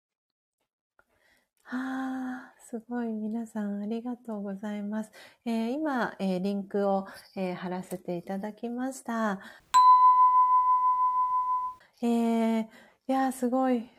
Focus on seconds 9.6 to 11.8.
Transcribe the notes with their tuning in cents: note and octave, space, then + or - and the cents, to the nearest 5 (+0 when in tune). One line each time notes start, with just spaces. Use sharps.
B5 +30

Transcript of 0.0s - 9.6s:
はあ、すごい皆さんありがとうございます。えー、今、えー、リンクを、えー、貼らせていただきました。